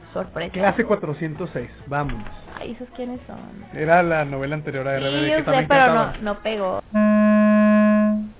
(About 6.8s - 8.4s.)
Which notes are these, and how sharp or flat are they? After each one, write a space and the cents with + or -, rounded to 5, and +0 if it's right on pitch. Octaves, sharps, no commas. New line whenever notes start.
G#3 +30